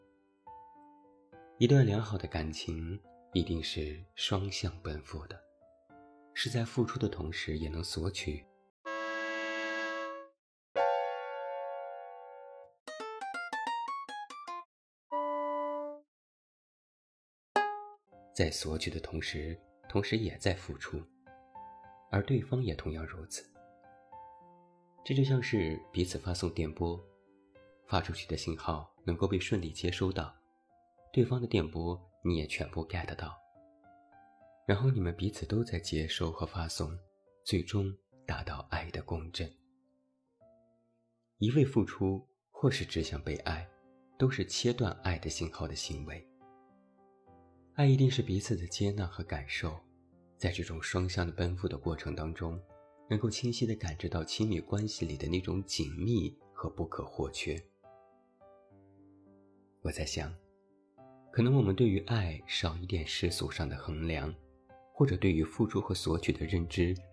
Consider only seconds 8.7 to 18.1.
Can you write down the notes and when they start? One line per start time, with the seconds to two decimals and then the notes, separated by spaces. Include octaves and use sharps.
8.87 E4 C#5
10.76 B4 C#5 F5 G5 A5
12.87 D#5
13.00 A4
13.21 G5
13.34 F5
13.53 A5
13.67 A#5
13.88 C#6
14.09 G#5
14.30 D6
14.48 F4
15.12 D4 B5
17.56 G#4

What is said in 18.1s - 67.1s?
在索取的同时，同时也在付出，而对方也同样如此。这就像是彼此发送电波，发出去的信号能够被顺利接收到，对方的电波你也全部 get 到，然后你们彼此都在接收和发送，最终达到爱的共振。一味付出。或是只想被爱，都是切断爱的信号的行为。爱一定是彼此的接纳和感受，在这种双向的奔赴的过程当中，能够清晰的感知到亲密关系里的那种紧密和不可或缺。我在想，可能我们对于爱少一点世俗上的衡量，或者对于付出和索取的认知，